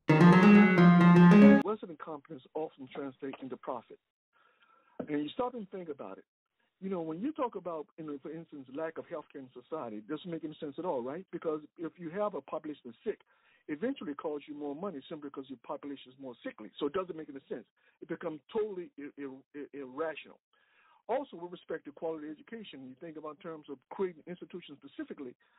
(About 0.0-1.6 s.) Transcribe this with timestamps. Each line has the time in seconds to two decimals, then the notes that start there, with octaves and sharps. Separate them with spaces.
0.09 D#3
0.21 F3
0.32 F#3
0.43 G#3
0.55 F#3
0.78 F3
1.01 F3
1.16 F3
1.31 G#3
1.42 C#4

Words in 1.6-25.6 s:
Western incompetence often translates into profit. And you stop and think about it. You know, when you talk about, you know, for instance, lack of health care in society, it doesn't make any sense at all, right? Because if you have a population that's sick, eventually it costs you more money simply because your population is more sickly. So it doesn't make any sense. It becomes totally ir- ir- irrational. Also, with respect to quality education, you think about terms of creating institutions specifically,